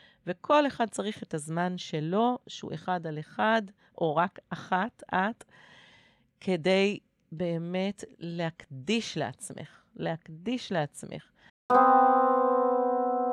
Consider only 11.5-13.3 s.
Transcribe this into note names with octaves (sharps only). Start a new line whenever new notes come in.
B3 C4